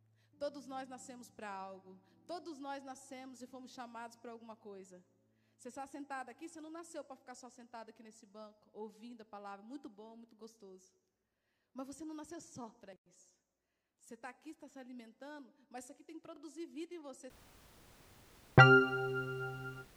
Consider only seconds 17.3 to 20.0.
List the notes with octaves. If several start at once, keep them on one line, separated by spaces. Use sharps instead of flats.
C3 G4 F6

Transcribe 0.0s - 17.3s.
Todos nós nascemos para algo, todos nós nascemos e fomos chamados para alguma coisa. Você está sentado aqui, você não nasceu para ficar só sentado aqui nesse banco, ouvindo a palavra, muito bom, muito gostoso. Mas você não nasceu só para isso. Você está aqui, está se alimentando, mas isso aqui tem que produzir vida em você,